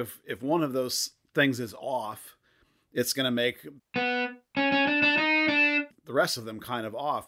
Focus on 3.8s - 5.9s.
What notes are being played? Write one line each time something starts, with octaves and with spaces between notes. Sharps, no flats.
B3
C#4
C#4
D4
D4
D#4
D4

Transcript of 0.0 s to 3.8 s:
if if one of those things is off, it's going to make